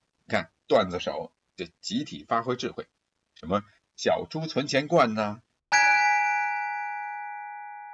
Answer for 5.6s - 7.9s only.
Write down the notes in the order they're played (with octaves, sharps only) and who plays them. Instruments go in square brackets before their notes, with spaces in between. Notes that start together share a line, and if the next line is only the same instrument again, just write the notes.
[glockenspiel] G#5 A#5 F#6 G#6 B6 D7